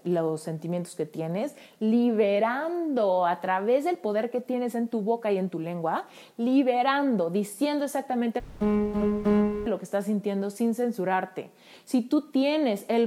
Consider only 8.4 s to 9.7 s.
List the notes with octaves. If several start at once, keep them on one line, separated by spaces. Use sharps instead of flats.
G#3
G#3
G#3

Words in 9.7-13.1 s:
lo que estás sintiendo sin censurarte. Si tú tienes el